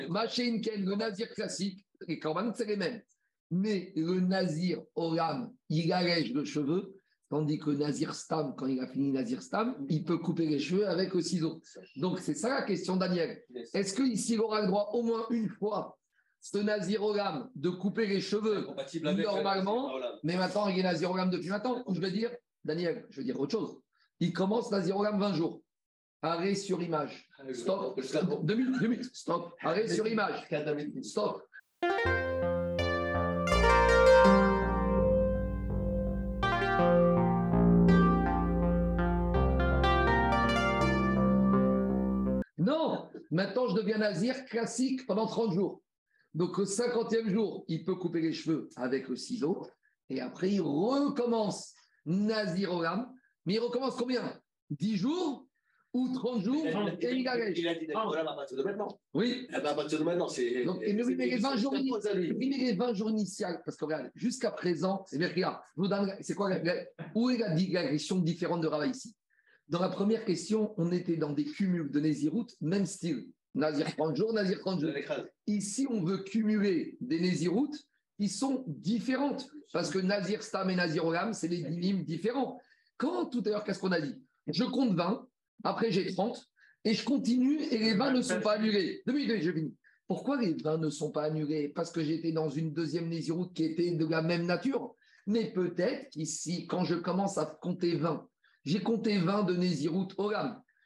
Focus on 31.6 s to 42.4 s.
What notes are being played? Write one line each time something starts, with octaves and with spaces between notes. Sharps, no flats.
F4
G4
A#4
F2 C5
F3
F2 D5
F2
F5
A#1 D5
A#4
C5
A#1 A#4
C5
G3 C5
A#1
G1
G1
G1
G1
A#2 G4
F4
G4
F3
A#2
A#1
F2 G4
F3
F3
F3
C2 G4
F4
C2
G4
A#2 A#4
D5
A#2
D5
F5
C2 D5
C2
C3
C2
C3